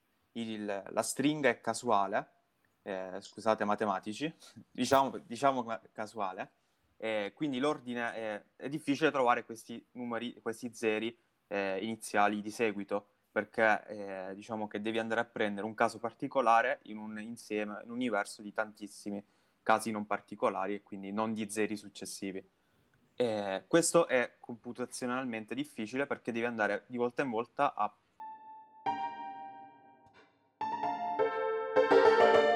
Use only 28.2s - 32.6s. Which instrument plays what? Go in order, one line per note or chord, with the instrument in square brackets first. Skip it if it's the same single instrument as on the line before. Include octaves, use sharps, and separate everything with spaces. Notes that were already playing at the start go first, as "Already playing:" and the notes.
Already playing: [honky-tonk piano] A5
G5 A#5
A5
A#5
F5 A5
A4 C5
A4 C5
G4 A#4
A4
D5 F5
D5 F5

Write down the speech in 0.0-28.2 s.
il, la stringa è casuale, eh, scusate matematici, diciamo, diciamo casuale, eh, quindi l'ordine è, è, difficile trovare questi numeri, questi zeri eh, iniziali di seguito, perché eh, diciamo che devi andare a prendere un caso particolare in un insieme, in un universo di tantissimi casi non particolari e quindi non di zeri successivi. Eh, questo è computazionalmente difficile perché devi andare di volta in volta a